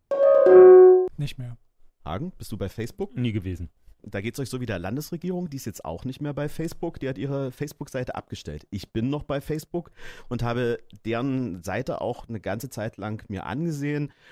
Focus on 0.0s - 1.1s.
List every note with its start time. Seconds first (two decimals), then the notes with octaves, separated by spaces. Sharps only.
0.11 C#5
0.23 D#5
0.35 C5
0.46 F#4